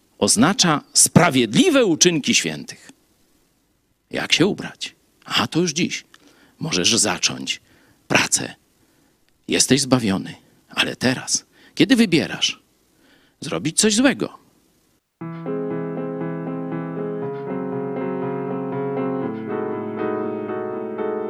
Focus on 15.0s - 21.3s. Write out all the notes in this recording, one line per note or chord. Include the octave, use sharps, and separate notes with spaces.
E3
G#3 C4
E3
G#3 C4
E3
G#3 C4
E3
G#3 C4
C#3
F#3 C4
C#3
F#3 C4
C#3
F#3 C4
C#3
F#3 C4
A2
G#3 D#4 F#4 A4
A2
G#3 D#4 F#4 A4
A2
G#3 D#4 F#4 A4
A2
G#3 D#4 F#4 A4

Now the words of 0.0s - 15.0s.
oznacza sprawiedliwe uczynki świętych. Jak się ubrać? A to już dziś. Możesz zacząć pracę. Jesteś zbawiony, ale teraz, kiedy wybierasz zrobić coś złego,